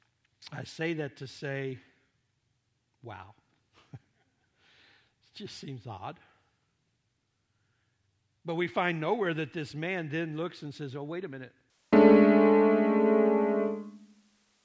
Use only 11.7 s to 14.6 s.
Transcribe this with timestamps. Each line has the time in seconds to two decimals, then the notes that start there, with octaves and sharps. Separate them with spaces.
11.92 G#3 A3 C#4 D4